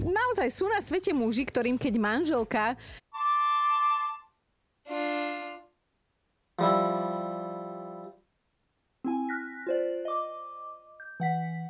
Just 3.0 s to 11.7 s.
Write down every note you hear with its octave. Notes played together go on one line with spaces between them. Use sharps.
A5 C6 D6
D4 F4
F3 G3 E4
C4 E4 G#5
F6 F#6 A#6 B6
F4 C5 D5
D#5 D6
G6
E3 F#5 B6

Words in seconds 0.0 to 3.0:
Naozaj sú na svete muži, ktorým keď manželka